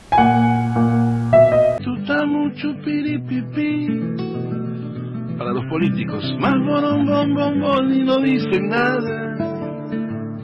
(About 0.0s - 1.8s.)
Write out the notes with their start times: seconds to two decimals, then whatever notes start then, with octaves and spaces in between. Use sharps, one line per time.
0.12 G#5
0.18 A#2 F#5
0.76 A#2
1.32 B2 E5
1.52 D#5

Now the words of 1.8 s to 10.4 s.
tuta, mucho piri pi pi. Para los políticos, más bom bom bom bom y no dicen nada.